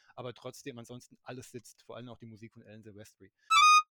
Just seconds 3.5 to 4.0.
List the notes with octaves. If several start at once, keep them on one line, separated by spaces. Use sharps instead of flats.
E6
D6
D#6